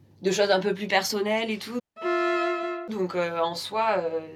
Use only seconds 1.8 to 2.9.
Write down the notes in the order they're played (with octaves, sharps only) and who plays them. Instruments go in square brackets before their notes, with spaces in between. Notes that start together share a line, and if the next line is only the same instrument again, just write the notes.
[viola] F4 E5